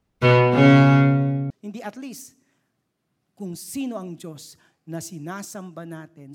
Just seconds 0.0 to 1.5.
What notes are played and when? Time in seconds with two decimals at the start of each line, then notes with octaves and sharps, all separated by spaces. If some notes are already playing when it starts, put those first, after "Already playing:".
0.22 B2 B3
0.54 C#3 C#4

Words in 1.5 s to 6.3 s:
Hindi at least. Kung sino ang Diyos na sinasamba natin.